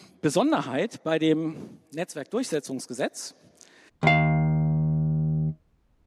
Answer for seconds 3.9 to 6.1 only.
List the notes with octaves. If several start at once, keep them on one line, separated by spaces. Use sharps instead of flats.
D#2 F5